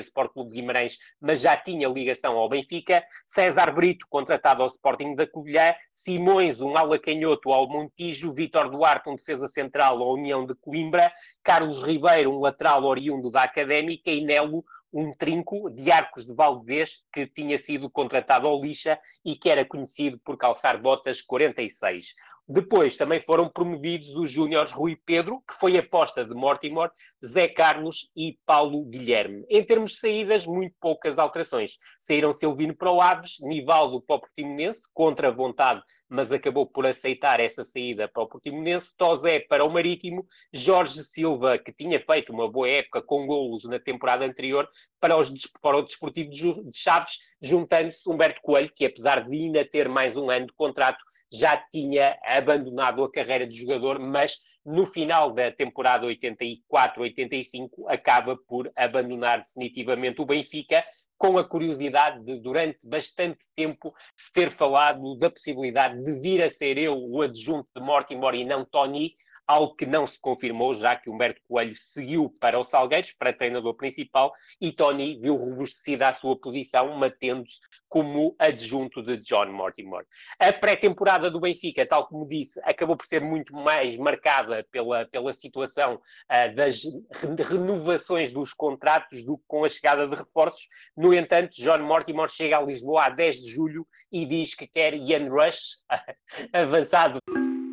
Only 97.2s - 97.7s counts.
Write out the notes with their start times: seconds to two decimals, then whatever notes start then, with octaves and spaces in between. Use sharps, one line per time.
97.28 F#4
97.32 E4
97.35 C4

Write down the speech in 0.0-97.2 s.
Sport Clube de Guimarães, mas já tinha ligação ao Benfica, César Brito, contratado ao Sporting da Covilhã, Simões, um ala canhoto ao Montijo, Vítor Duarte, um defesa central à União de Coimbra, Carlos Ribeiro, um lateral oriundo da Académica. E Nelo, um trinco de Arcos de Valdevez que tinha sido contratado ao Lixa e que era conhecido por calçar botas 46. Depois também foram promovidos os júniores Rui Pedro, que foi aposta de Mortimer, Zé Carlos e Paulo Guilherme. Em termos de saídas, muito poucas alterações. Saíram Silvino para o Aves, Nivaldo para o Portimonense, contra a vontade, mas acabou por aceitar essa saída para o Portimonense, Tozé para o Marítimo, Jorge Silva, que tinha feito uma boa época com golos na temporada anterior, para, os, para o Desportivo de Chaves, juntando-se Humberto Coelho, que apesar de ainda ter mais um ano de contrato, já tinha abandonado a carreira de jogador, mas no final da temporada 84-85 acaba por abandonar definitivamente o Benfica, com a curiosidade de, durante bastante tempo, se ter falado da possibilidade de vir a ser eu o adjunto de Mortimer e não Tony, algo que não se confirmou, já que Humberto Coelho seguiu para o Salgueiros, para treinador principal, e Tony viu robustecida a sua posição, mantendo-se como adjunto de John Mortimer. A pré-temporada do Benfica, tal como disse, acabou por ser muito mais marcada pela, pela situação uh, das renovações dos contratos do que com a chegada de reforços. No entanto, John Mortimer chega a Lisboa a 10 de julho e diz que quer Ian Rush, avançado